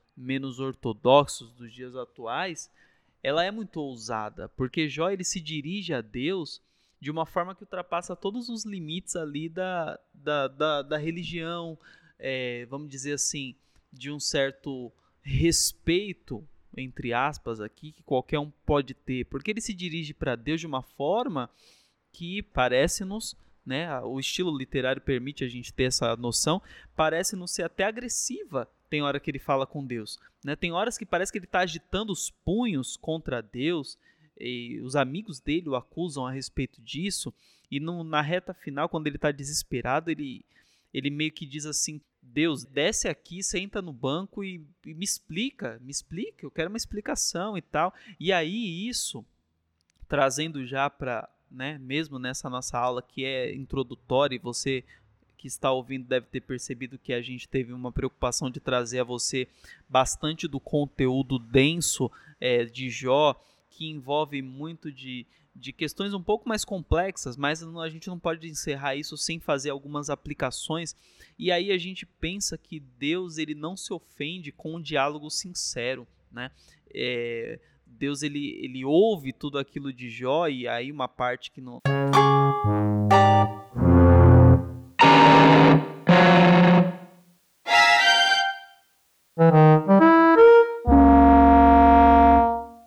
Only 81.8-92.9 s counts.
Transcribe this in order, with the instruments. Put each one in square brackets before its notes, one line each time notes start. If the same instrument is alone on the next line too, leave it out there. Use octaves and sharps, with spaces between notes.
[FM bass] C#3 [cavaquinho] C#5
[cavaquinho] G#4 C#6 D6
[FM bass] G#2
[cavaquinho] G4 D5 A#5
[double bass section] F2 B2
[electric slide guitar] D3 D#3 C#4 G4 B4 A#5
F3 F#3
[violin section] F5 G#5 A#5 E6 B6
F5 G5 G6
[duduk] E3
D#3
G3
E4
A#4
[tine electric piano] C#2 C#4 [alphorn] A#3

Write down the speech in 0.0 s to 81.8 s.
menos ortodoxos dos dias atuais, ela é muito ousada, porque Jó ele se dirige a Deus de uma forma que ultrapassa todos os limites ali da, da, da, da religião, é, vamos dizer assim, de um certo respeito, entre aspas, aqui, que qualquer um pode ter, porque ele se dirige para Deus de uma forma que parece-nos, né, o estilo literário permite a gente ter essa noção, parece-nos ser até agressiva. Tem hora que ele fala com Deus, né? Tem horas que parece que ele está agitando os punhos contra Deus, e os amigos dele o acusam a respeito disso, e no, na reta final, quando ele está desesperado, ele, ele meio que diz assim: Deus, desce aqui, senta no banco e, e me explica, me explica, eu quero uma explicação e tal. E aí, isso, trazendo já para, né, mesmo nessa nossa aula que é introdutória, e você que está ouvindo deve ter percebido que a gente teve uma preocupação de trazer a você bastante do conteúdo denso é, de Jó que envolve muito de, de questões um pouco mais complexas, mas a gente não pode encerrar isso sem fazer algumas aplicações. E aí a gente pensa que Deus ele não se ofende com um diálogo sincero, né? É, Deus ele, ele ouve tudo aquilo de Jó e aí uma parte que não,